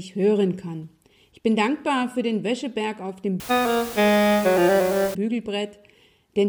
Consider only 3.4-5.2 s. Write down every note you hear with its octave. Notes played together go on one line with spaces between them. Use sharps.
B3
A#3
G#3
F#3
F3
G3
F#3
G3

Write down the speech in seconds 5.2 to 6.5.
Bügelbrett, denn